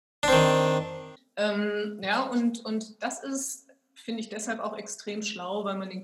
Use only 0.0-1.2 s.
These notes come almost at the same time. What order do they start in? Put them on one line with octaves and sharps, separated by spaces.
D4 C4 D#3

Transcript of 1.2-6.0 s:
Ähm, ja, und, und das ist, finde ich, deshalb auch extrem schlau, weil man den